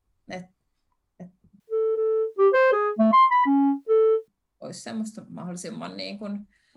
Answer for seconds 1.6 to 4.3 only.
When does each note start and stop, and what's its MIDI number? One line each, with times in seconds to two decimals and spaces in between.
1.70 1.94 69
1.97 2.24 69
2.38 2.48 67
2.53 2.72 72
2.73 2.89 68
2.99 3.09 57
3.13 3.25 84
3.31 3.41 83
3.46 3.72 61
3.89 4.15 69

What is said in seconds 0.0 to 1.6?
et, et